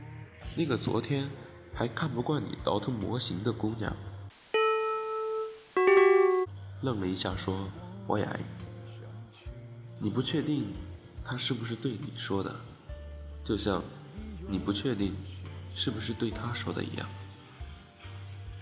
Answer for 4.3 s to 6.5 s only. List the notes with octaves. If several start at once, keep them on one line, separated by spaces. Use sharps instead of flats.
A4
F#4
G4
F#4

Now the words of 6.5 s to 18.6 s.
愣了一下说：“我也爱你。”你不确定他是不是对你说的，就像你不确定是不是对他说的一样。